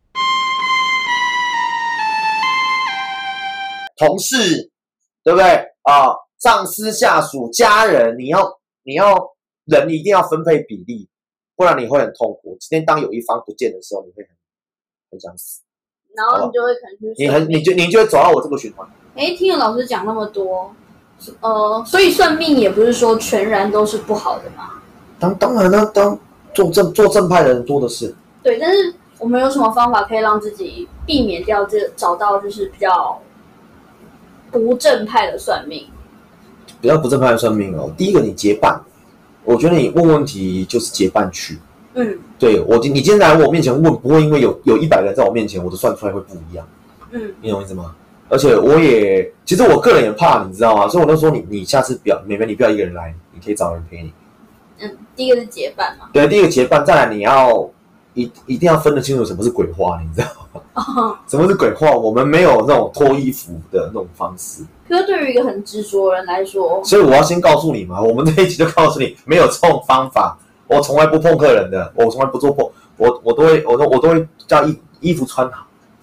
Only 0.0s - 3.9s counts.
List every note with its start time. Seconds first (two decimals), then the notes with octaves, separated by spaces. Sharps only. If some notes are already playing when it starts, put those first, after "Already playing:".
0.16 C6
0.61 C6
1.08 B5
1.53 A#5
1.99 A5
2.43 C6
2.89 G5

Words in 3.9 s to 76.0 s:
同事，对不对？啊、上司、下属、家人，你要你要人一定要分配比例，不然你会很痛苦。今天当有一方不见的时候，你会很很想死，然后你就会可能去你很你就你就会走到我这个循环。哎，听了老师讲那么多，呃，所以算命也不是说全然都是不好的嘛。当当然了，当做正做正派的人多的是。对，但是我们有什么方法可以让自己避免掉这找到就是比较不正派的算命？比较不正派的算命哦。第一个，你结伴，我觉得你问问题就是结伴去。嗯对我今你今天来我面前问，不会因为有有一百个人在我面前，我都算出来会不一样，嗯，你懂我意思吗？而且我也，其实我个人也怕，你知道吗？所以我都说你，你下次不要，妹妹你不要一个人来，你可以找人陪你。嗯，第一个是结伴嘛。对，第一个结伴，再来你要一一定要分得清楚什么是鬼话，你知道吗？哦， 什么是鬼话？我们没有那种脱衣服的那种方式，可是对于一个很执着的人来说，所以我要先告诉你嘛，我们这一集就告诉你，没有这种方法，我从来不碰客人的，我从来不做碰，我我都会，我都我都会叫衣衣服穿好。